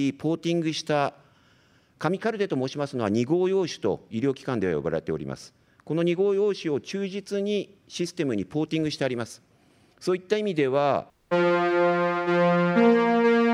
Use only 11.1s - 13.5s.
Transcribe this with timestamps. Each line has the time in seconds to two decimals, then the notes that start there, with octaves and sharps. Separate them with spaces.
11.31 F3
12.27 F3
12.75 A#3
13.24 A#3